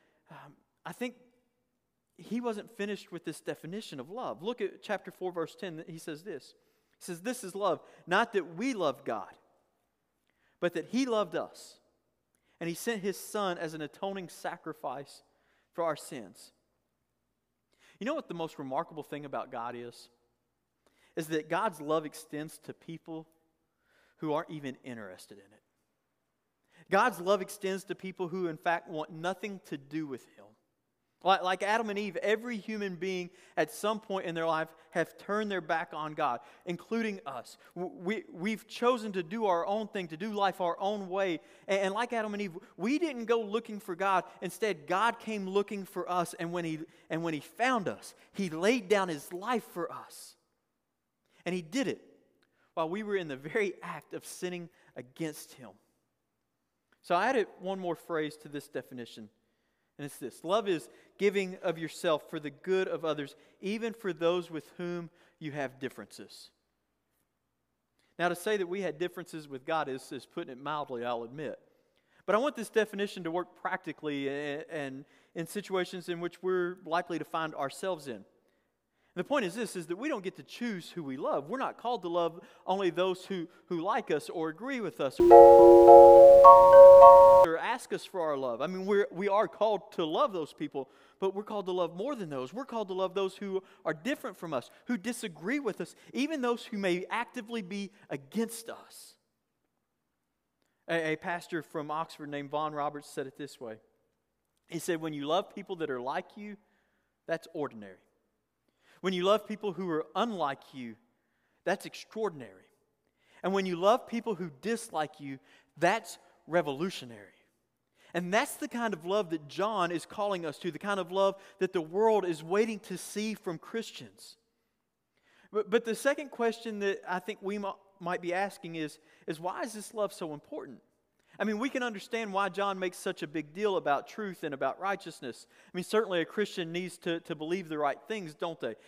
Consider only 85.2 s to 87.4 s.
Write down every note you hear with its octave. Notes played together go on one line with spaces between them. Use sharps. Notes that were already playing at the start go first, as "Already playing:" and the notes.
Already playing: F4
A#4 C#5 F5 G#5
F4
A#4 C#5 F5 G#5
C#5
F5 A#5 C#6
C#5
F5 A#5 C#6